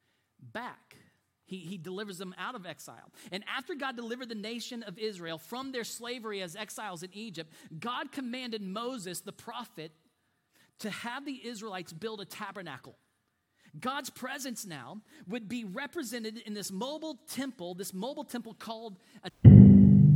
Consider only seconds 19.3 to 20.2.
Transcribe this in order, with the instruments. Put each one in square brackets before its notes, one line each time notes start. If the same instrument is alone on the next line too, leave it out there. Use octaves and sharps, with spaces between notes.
[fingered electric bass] G2 B2 D3 G3